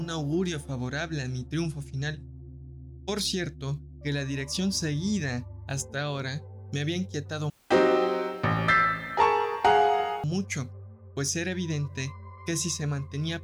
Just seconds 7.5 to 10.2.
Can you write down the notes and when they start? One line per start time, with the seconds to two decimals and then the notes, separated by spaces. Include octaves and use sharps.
7.70 F#3 C4 D#4 G4
8.43 A1
8.68 E6 G6 A6 B6 C7
9.17 G#4 A#4 A5 C#6
9.65 G#4 F5 F#5 A#5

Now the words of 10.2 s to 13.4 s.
mucho, pues era evidente que si se mantenía